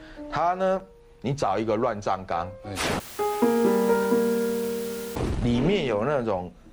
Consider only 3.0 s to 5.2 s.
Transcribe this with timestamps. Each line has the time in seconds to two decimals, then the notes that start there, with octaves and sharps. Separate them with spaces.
3.19 G#4
3.42 A#3
3.65 G3
3.89 A#4
4.11 A#3